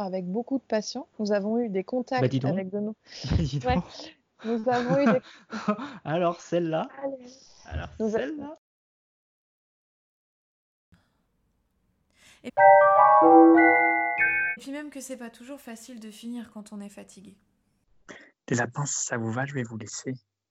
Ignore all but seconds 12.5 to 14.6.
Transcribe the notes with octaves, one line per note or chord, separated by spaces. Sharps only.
D5 G5 A#5 G6 B6
D6
D#5 G#5 B5 C#6
E4 B4 G5
F5 G#5 F#6 B6 C7
G6 A6 C#7 D#7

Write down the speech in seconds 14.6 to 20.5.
puis même que c'est pas toujours facile de finir quand on est fatigué. Les lapins, si ça vous va, je vais vous laisser.